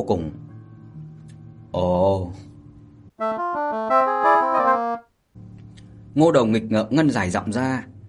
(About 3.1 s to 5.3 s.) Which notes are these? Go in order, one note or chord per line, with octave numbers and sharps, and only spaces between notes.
A3 E5
F4
D4
A3
C4 E5
G#4
E4 D5
C4
D#5
A#3 D5
C5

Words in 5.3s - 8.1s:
Ngô Đồng nghịch ngợm ngân dài giọng ra,